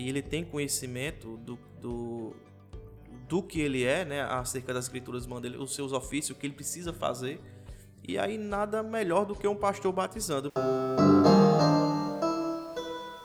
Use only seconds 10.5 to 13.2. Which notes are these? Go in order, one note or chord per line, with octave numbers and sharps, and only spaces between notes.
C3
D2 G2 E5
D#3 F3 A#3 G#4 C5 C#5
D4 A#4 C5
E4
B4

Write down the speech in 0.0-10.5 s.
E ele tem conhecimento do, do, do que ele é, né? Acerca das escrituras, manda ele, os seus ofícios, o que ele precisa fazer. E aí nada melhor do que um pastor batizando.